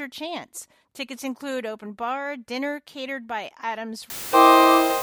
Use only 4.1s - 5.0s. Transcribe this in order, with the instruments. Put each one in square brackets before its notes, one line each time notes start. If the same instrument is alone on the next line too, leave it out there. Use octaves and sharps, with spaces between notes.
[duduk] E4 [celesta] A#4 G5 C6 [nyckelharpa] C5 D#5 [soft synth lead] D6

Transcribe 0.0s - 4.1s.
your chance. Tickets include open bar, dinner catered by Adams